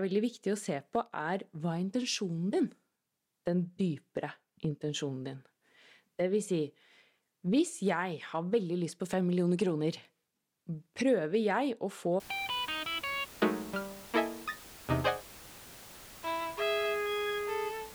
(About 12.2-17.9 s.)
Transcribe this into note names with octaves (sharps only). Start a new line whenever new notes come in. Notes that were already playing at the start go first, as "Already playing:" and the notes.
G5
B4
D#4
E4
C#5
F#3 G#3 A3 D#4 F#4 A#4
G3 F6
A#3 E4 A4 D#5 E5 G#5
D#6 A6 A#6
E2 C3 D#4
G#4 C5 D5 D#5 F#5 G#5
E4
G#4 E5
G#6
A4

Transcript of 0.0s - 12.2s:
er veldig viktig å se på, er hva er intensjonen din? Den dypere intensjonen din. Det vil si, hvis jeg har veldig lyst på fem millioner kroner, prøver jeg å få